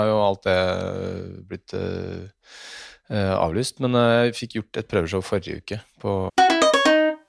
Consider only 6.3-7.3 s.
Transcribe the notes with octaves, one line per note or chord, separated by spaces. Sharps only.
F#4
E4
D#5
C#5
D#4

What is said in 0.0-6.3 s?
er jo alt det blitt eh, eh, avlyst. Men eh, jeg fikk gjort et prøveshow forrige uke på